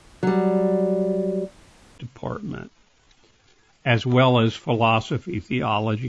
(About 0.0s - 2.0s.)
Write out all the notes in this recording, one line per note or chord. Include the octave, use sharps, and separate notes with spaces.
F#3 G3